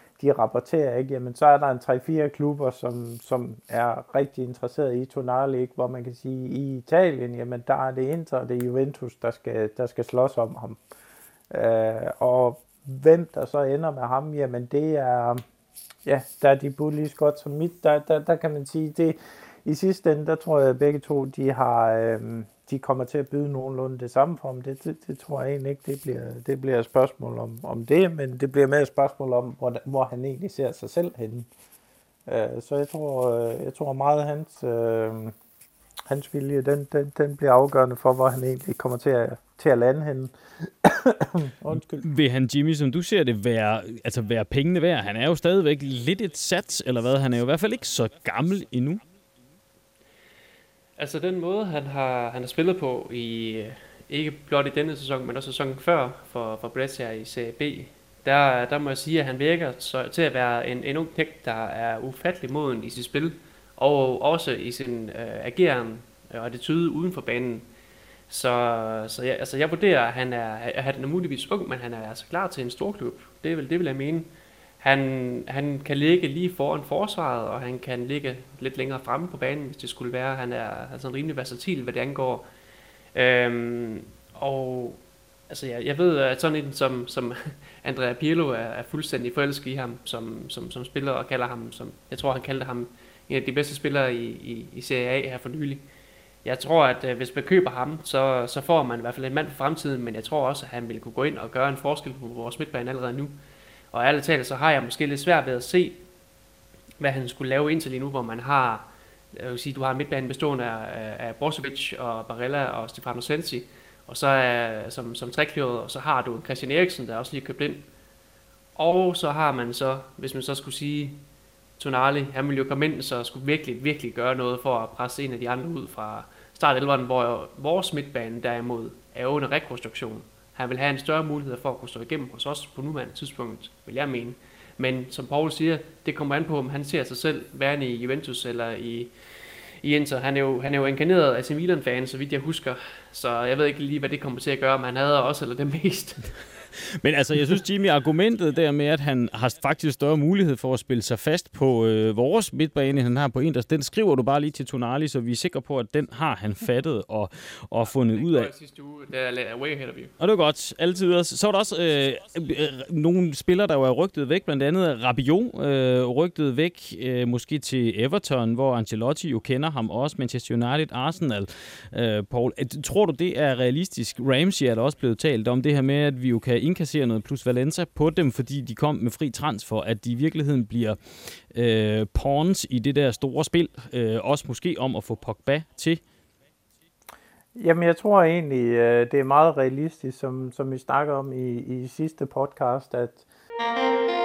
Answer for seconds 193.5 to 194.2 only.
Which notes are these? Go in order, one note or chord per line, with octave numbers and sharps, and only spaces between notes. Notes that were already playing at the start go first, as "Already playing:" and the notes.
Already playing: A#4
A#3
C4
F4